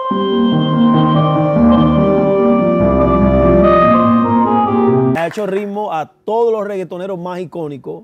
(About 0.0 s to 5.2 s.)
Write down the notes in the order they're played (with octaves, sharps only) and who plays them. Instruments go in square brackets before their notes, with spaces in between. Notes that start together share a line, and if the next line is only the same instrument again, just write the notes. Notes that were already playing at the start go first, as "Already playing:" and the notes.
Already playing: [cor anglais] C5
[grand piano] G3
A#3
D#3
A#3
D#3
[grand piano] D#3 [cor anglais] D5
[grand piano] D#3
D#2
[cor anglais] C5
[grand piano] D#3 [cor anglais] D5
[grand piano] G3
G3
A#3
F3
C2
[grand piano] F3 [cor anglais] D5
[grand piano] C2
F3
[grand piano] F3 [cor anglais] D#5
[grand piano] A#2
[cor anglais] C5
[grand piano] A#2
[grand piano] A#2 [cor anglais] A#4
[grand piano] A#3 [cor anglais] G#4
[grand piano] A#2 [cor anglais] G4
[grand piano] C3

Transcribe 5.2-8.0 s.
ha hecho ritmo a todos los reggaetoneros más icónicos.